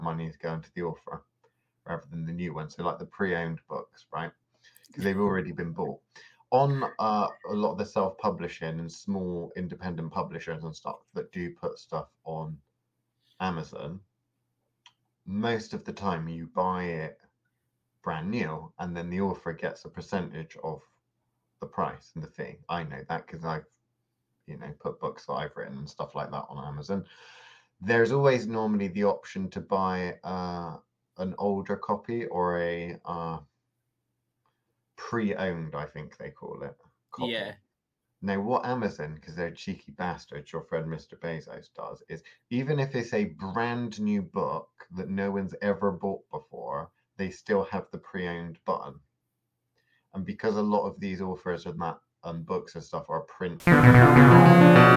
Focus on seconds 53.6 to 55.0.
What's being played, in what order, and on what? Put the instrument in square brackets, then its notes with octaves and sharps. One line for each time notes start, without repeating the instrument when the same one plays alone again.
[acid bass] F3
[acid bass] D3 [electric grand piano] B3
[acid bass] B2
[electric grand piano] B3
[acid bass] B2
[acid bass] D3 [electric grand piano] F4
[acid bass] C#3 [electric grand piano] B3
[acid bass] B2 [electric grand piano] F3
[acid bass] C#3
[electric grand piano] F3
D4
B2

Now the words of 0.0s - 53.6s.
money is going to the author rather than the new ones. So like the pre-owned books, right? Because they've already been bought. On uh, a lot of the self-publishing and small independent publishers and stuff that do put stuff on Amazon, most of the time you buy it brand new and then the author gets a percentage of the price and the fee. I know that because I've, you know, put books that I've written and stuff like that on Amazon. There's always normally the option to buy uh, an older copy or a uh, pre-owned, I think they call it. Copy. Yeah. Now, what Amazon, because they're cheeky bastards, your friend Mr. Bezos does, is even if it's a brand new book that no one's ever bought before, they still have the pre-owned button. And because a lot of these authors and that and books and stuff are print